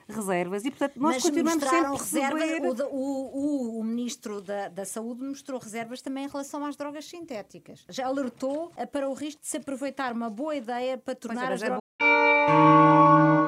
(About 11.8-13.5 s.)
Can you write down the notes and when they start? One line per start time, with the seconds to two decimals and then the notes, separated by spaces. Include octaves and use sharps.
12.01 D4 A#4
12.48 D#3 C#6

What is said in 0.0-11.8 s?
reservas. E, portanto, nós Mas continuamos sempre a reservas. O, o, o, ministro da, da Saúde mostrou reservas também em relação às drogas sintéticas. Já alertou para o risco de se aproveitar uma boa ideia para tornar as drogas